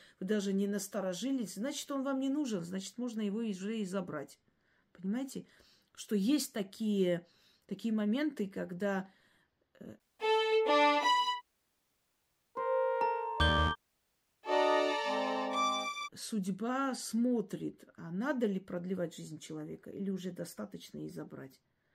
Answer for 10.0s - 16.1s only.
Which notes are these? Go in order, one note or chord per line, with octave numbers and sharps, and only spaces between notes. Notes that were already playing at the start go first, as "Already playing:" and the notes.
A4
D4
B5
A#4 C5
A4 A#5
D#2 D5 D6 G6 G7
D4 F#4 A4 D5 D#5 A#5
G#3 C4
D6